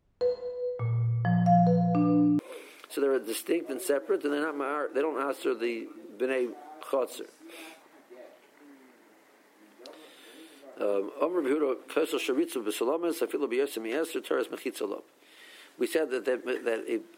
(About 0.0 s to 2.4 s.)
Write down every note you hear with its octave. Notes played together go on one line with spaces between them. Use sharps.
B4
A#2
F3
F5
B4
D4